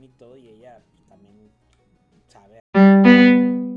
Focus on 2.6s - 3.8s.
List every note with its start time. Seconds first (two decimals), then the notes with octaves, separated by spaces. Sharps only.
2.75 G3
3.04 B3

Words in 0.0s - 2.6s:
y todo y ella pues, también sabe